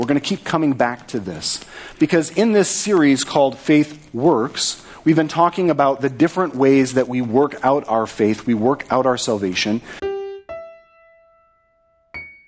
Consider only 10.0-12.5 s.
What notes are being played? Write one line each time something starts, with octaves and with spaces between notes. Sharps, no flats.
G4
E5
C#7